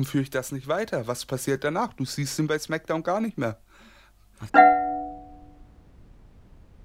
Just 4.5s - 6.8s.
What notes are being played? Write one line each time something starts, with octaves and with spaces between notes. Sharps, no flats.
D4 B4 E5 F#5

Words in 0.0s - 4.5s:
führe ich das nicht weiter? Was passiert danach? Du siehst ihn bei SmackDown gar nicht mehr. Hat